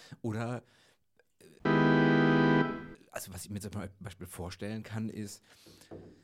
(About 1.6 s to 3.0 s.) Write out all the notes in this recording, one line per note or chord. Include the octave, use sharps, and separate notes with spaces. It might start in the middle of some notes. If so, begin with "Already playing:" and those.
D#3 G#3 B3 E4 G4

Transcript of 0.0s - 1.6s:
Oder, äh,